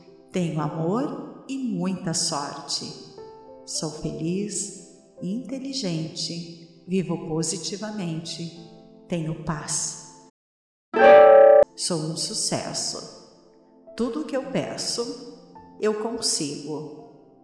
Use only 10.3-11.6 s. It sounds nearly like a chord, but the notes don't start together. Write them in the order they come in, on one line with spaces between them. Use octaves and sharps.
E4 A4 G5 C#5 D5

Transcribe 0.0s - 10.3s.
tenho amor e muita sorte. Sou feliz inteligente, vivo positivamente, tenho paz,